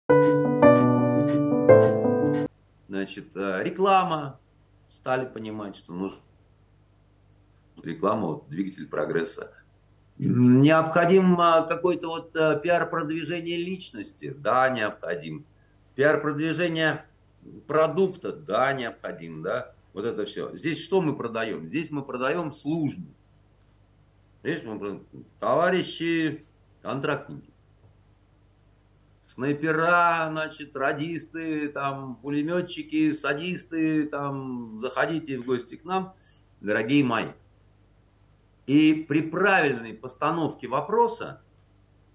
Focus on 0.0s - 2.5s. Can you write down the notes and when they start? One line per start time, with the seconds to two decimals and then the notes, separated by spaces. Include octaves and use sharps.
0.09 D3 B4
0.27 D3
0.45 B3
0.62 B2 D4 D5
0.80 B2
0.98 B3
1.16 D3
1.33 D3
1.51 B3
1.69 A2 C5
1.87 A2
2.04 B3
2.22 D3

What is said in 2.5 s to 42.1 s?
Значит, э, реклама, стали понимать, что нужно реклама, вот, двигатель прогресса. Необходим какой-то вот э, пиар продвижения личности, да, необходим. Пиар продвижения продукта, да, необходим, да. Вот это все. Здесь что мы продаем? Здесь мы продаем службу. Здесь мы продаем товарищи контрактники. Снайпера, значит, радисты, там, пулеметчики, садисты, там, заходите в гости к нам, дорогие мои. И при правильной постановке вопроса